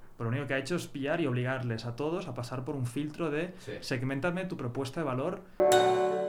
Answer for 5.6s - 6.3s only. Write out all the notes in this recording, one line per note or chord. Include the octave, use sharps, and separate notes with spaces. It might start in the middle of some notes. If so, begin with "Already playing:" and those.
Already playing: D3 F#3 A3
F#5